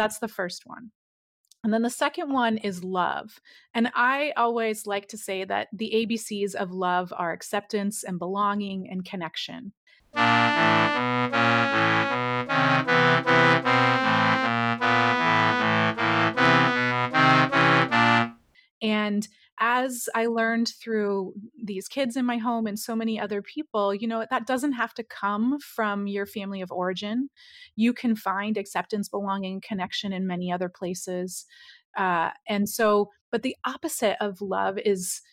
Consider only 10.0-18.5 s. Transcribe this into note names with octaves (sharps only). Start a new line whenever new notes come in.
A#2 D4
A2 E3
B2
A#2 C#4
A2 E3
B2
C3 D#3 C#4
C3 E3 B3
C3 E3 B3
B2 C4
A2 E3
A#2
A#2 B3
E3
A2
A2 E3
A2 E3 A#3
C3 E3 B3
B2
C3 D#3 C4
C3 E3 C#4
A#2 D4